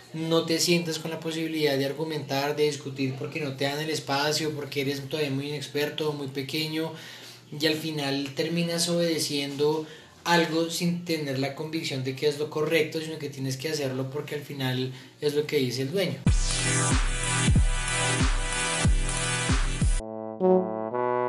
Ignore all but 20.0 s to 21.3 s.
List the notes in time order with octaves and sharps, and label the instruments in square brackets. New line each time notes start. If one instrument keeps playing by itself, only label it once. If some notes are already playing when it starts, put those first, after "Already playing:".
Already playing: [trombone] A2
[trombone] A2 [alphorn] F#3
[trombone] B2